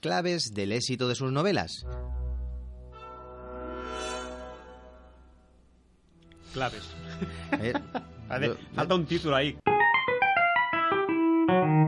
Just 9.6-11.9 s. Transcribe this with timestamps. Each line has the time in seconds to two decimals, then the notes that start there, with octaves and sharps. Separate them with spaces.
9.67 G#4
9.80 A#5
9.94 C6
10.08 B4
10.22 G5
10.37 F5
10.56 B5
10.73 E4
10.92 G4
11.09 E4
11.49 F#3
11.62 D#3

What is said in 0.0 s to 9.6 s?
claves del éxito de sus novelas. Claves. Eh, yo- Falta un título ahí,